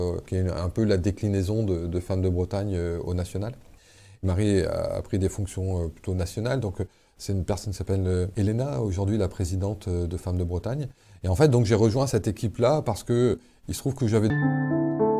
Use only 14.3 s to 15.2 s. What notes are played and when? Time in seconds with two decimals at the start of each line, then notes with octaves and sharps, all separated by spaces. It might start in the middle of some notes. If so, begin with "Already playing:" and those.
Already playing: D3 A6
14.42 C4
14.70 E4
14.99 A3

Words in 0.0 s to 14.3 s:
qui est un peu la déclinaison de, Femmes de Bretagne au national. Marie a, pris des fonctions plutôt nationales, donc c'est une personne qui s'appelle Elena, aujourd'hui la présidente de Femmes de Bretagne. Et en fait, donc j'ai rejoint cette équipe-là parce que il se trouve que j'avais